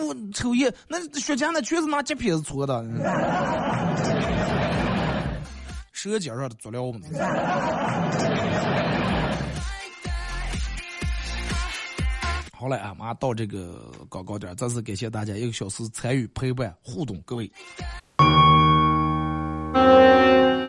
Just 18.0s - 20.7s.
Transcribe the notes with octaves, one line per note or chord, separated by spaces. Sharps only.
D#2 C#6 D7
F#2 C4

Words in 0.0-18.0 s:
我抽烟，那雪茄那全是拿洁癖子搓的，舌尖上的佐料嘛。好了啊，马上到这个广告点，再次感谢大家一个小时参与陪伴互动，各位